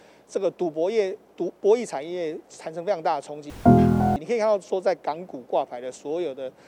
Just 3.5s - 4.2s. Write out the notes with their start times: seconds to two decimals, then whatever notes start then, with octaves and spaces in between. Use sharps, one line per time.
3.65 E2 B2 G#3 F5
4.00 F#5